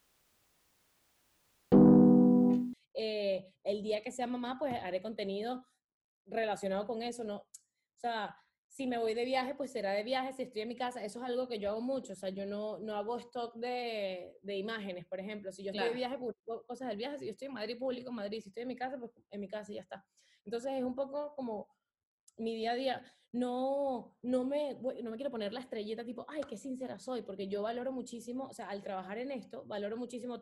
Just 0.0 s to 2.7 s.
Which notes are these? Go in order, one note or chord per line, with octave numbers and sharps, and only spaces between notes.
D#3 G3 B3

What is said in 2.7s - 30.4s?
Eh, el día que sea mamá, pues haré contenido relacionado con eso, ¿no? O sea, si me voy de viaje, pues será de viaje, si estoy en mi casa, eso es algo que yo hago mucho, o sea, yo no, no hago stock de, de imágenes, por ejemplo, si yo estoy de viaje, publico cosas del viaje, si yo estoy en Madrid, publico en Madrid, si estoy en mi casa, pues en mi casa y ya está. Entonces es un poco como mi día a día, no, no, me, no me quiero poner la estrellita tipo, ay, qué sincera soy, porque yo valoro muchísimo, o sea, al trabajar en esto, valoro muchísimo